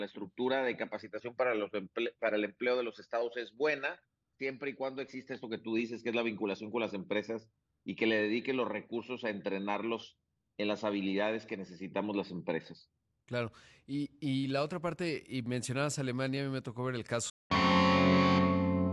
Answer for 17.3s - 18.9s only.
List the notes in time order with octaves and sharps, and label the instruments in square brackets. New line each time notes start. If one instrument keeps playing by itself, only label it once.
[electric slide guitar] F#2 A3 C4 [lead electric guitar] C#3 F#3